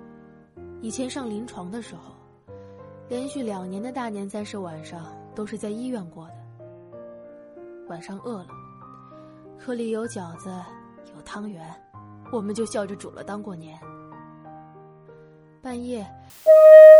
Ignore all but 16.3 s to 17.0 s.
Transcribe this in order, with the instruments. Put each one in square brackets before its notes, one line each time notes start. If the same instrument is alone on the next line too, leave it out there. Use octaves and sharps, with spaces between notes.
[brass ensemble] D#5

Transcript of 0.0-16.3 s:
以前上临床的时候，连续两年的大年三十晚上都是在医院过的。晚上饿了，科里有饺子，有汤圆，我们就笑着煮了当过年。半夜，